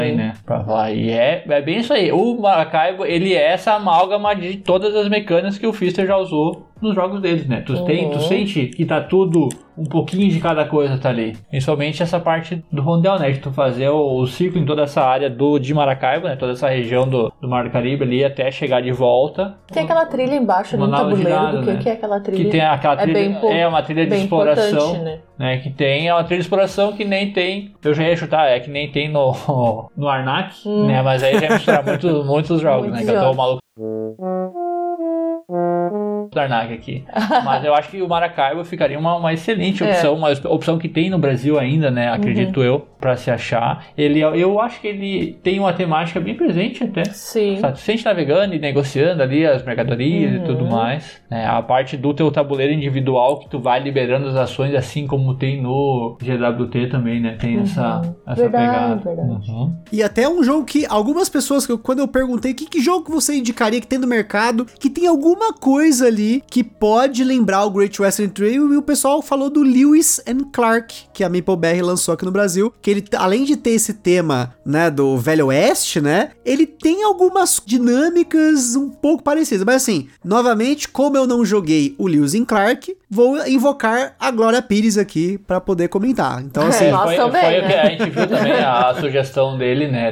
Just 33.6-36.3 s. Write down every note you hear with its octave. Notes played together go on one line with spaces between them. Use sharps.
A2
F#3
F4
E4
F3
G#3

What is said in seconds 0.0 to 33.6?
aí, né? Pra falar. E é, é bem isso aí. O Maracaibo, ele é essa amálgama de todas as mecânicas que o Fister já usou nos jogos deles, né? Tu, tem, tu Uhum. sente que tá tudo, um pouquinho de cada coisa tá ali. Principalmente essa parte do rondel, né? De tu fazer o, o ciclo em toda essa área do, de Maracaibo, né? Toda essa região do, do Mar do Caribe ali até chegar de volta. Tem aquela trilha embaixo de tabuleiro nada, do que, né? que é aquela trilha. Que tem aquela É trilha. bem impo- é uma trilha de bem exploração. né? Né, que tem, é uma trilha de exploração que nem tem, eu já ia chutar, é que nem tem no, no Arnak, Hum. né, mas aí já misturar muito, muitos jogos, Muitos né, que eu tô o maluco